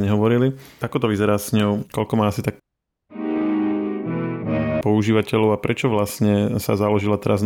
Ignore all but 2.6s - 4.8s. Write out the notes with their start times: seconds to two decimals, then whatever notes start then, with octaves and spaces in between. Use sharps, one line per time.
3.12 G#3 A#3 C4 D#4 F#4 G4
4.03 B2 E3 A3
4.46 D#2 A2 D#3 A#3 C#5 D#5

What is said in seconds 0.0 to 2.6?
nehovorili. Ako to vyzerá s ňou? Koľko má asi tak